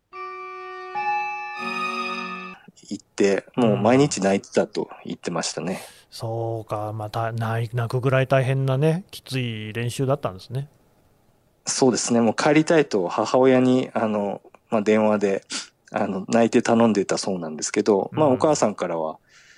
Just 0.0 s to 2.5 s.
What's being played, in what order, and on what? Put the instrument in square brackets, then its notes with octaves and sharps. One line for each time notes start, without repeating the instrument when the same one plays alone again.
[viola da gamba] F#4 [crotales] D6 D7
[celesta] G#5 [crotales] A6 D7 E7
[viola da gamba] F#3 A#3 C#5 [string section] D#6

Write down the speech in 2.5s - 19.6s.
行って、もう毎日泣いてたと言ってましたね。うん、そうか、また泣くぐらい大変なね、きつい練習だったんですね。そうですね、もう帰りたいと母親に、あの、まあ、電話で、あの、泣いて頼んでたそうなんですけど、まあ、お母さんからは、